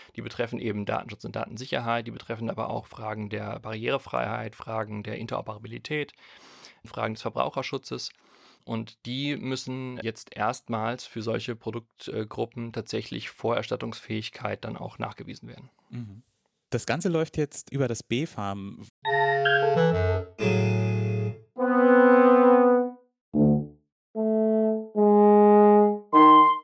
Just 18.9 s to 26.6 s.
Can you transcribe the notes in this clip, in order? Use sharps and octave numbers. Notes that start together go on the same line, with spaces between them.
C#3 A5 A#6
F6 G6 G#6
A4
E3
F#2
A2 C#3 F#3
B3 C4
D2
A3
G#3
D#3 C6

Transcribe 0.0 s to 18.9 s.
Die betreffen eben Datenschutz und Datensicherheit, die betreffen aber auch Fragen der Barrierefreiheit, Fragen der Interoperabilität, Fragen des Verbraucherschutzes. Und die müssen jetzt erstmals für solche Produktgruppen tatsächlich Vorerstattungsfähigkeit dann auch nachgewiesen werden. Mhm. Das Ganze läuft jetzt über das B-Farm.